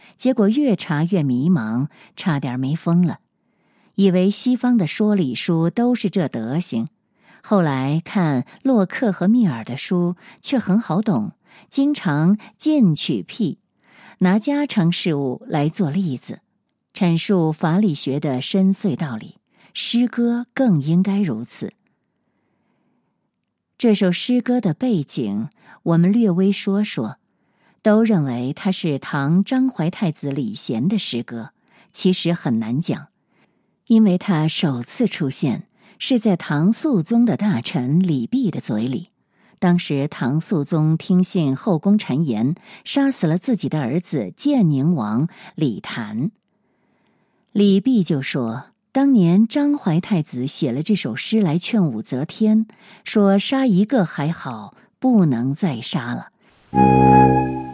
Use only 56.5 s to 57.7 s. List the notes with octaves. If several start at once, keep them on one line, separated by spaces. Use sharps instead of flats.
C2 G#5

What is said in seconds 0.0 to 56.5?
结果越查越迷茫，差点没疯了。以为西方的说理书都是这德行，后来看洛克和密尔的书却很好懂，经常进取癖，拿家常事物来做例子，阐述法理学的深邃道理。诗歌更应该如此。这首诗歌的背景，我们略微说说。都认为它是唐张怀太子李贤的诗歌，其实很难讲，因为他首次出现是在唐肃宗的大臣李泌的嘴里。当时唐肃宗听信后宫谗言，杀死了自己的儿子建宁王李谭。李泌就说。当年张怀太子写了这首诗来劝武则天，说杀一个还好，不能再杀了，